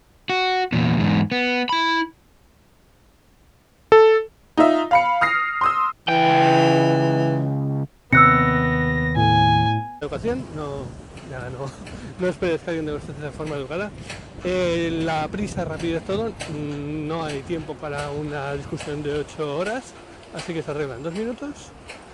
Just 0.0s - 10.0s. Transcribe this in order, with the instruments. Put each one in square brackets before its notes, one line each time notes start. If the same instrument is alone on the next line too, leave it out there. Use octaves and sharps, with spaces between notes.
[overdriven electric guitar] F#4
E2 A#2
E2 G#2
B3
E4 B5
[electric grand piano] A4
[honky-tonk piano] D#4 F4 E5
F5 B5 C#7
D#6 F6 A#6 C7
C6 D#6 E6
[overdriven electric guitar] C#2 G5 [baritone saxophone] E3
[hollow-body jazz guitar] D#2 C3 [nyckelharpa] B3 [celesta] E6 F#6 C#7 [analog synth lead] A#6
[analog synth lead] A2 [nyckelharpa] G#5